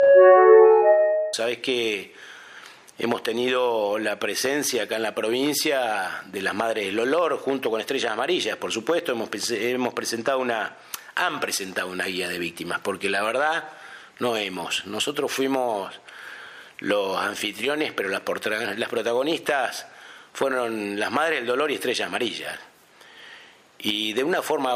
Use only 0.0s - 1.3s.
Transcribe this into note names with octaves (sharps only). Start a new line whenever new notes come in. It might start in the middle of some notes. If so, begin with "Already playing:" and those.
Already playing: C#5
F#4
A4
G#5
D#5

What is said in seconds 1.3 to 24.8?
sabés que hemos tenido la presencia acá en la provincia de las Madres del Olor, junto con Estrellas Amarillas, por supuesto, hemos, hemos presentado una, han presentado una guía de víctimas, porque la verdad no hemos. Nosotros fuimos los anfitriones, pero las, las protagonistas fueron las madres del dolor y estrellas amarillas. Y de una forma